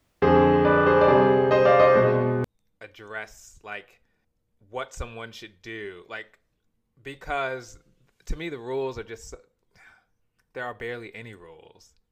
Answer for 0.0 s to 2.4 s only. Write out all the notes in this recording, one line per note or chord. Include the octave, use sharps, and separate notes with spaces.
F2 D3 G#3 G#4 C5
B4 D5
G#4 C5
D5
C3 G3 G#4 C5
C5 D#5
D5 F5
C5 D#5
B2 G#3